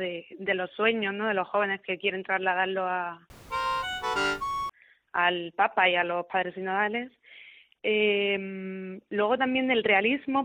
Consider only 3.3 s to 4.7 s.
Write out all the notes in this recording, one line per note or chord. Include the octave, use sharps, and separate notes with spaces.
A#4 C5
F#5
F#4 A4 B4
D3 G3 F6
C#6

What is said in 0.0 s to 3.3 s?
de, los sueños, ¿no? De los jóvenes que quieren trasladarlo